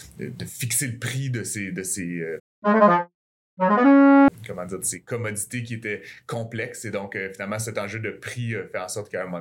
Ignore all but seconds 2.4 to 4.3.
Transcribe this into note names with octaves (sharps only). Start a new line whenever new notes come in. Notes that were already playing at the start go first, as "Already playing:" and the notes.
G#3
A3
G#3
F3
F#3
G#3
B3
C#4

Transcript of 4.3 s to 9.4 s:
comment dire de ces commodité qui était complexe. Et donc, euh, finalement, cet enjeu de prix euh, fait en sorte qu'à un moment